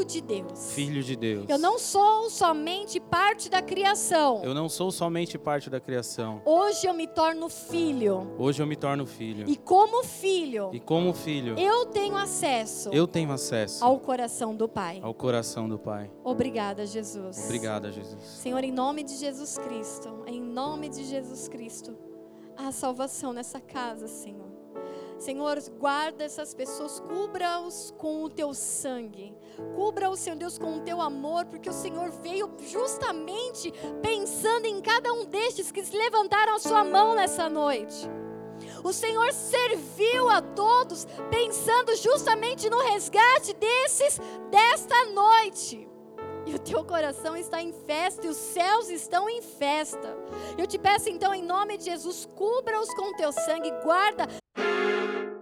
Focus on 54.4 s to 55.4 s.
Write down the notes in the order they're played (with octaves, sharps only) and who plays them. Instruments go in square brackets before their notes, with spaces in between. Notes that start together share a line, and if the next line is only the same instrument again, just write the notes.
[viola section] G#3 C4 F4 F#4 G#4 A4